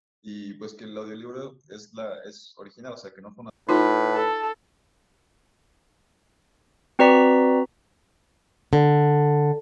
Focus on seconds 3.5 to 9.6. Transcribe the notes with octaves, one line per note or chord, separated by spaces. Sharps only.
A2 D#4 F4 B4
A4
C4 F#4 B4 D5 A#5 B6
D3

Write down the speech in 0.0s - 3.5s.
y pues que el audiolibro es, la, es original, o sea, que no fue una